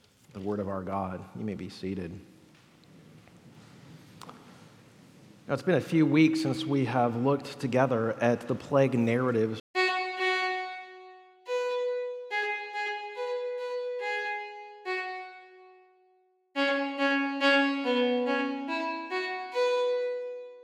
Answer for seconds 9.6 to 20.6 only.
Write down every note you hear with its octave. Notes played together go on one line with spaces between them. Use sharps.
F#4
F#4
B4
G#4
G#4
B4
B4
G#4
F#4
C#4
C#4
C#4
B3
C#4
E4
F#4
B4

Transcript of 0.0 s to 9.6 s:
The word of our God. You may be seated. Now, it's been a few weeks since we have looked together at the plague narratives